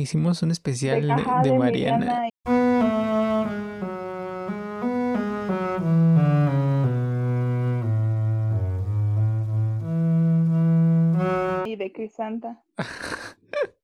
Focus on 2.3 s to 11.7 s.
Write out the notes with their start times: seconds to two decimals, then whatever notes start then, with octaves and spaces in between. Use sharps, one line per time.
2.47 B3
2.81 A3
3.48 G#3
3.81 F#3
4.48 G#3
4.82 B3
5.15 G#3
5.49 F#3
5.82 E3
6.16 D3
6.48 C#3
6.83 B2
7.83 A2
8.50 F#2
8.83 G#2
9.16 A2
9.50 A2
9.84 E3
10.50 E3
11.17 F#3